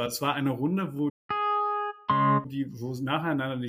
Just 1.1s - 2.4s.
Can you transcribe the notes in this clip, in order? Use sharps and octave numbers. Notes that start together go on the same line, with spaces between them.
G#4
C#3 G#3 C6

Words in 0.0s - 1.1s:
war. Es war eine Runde, wo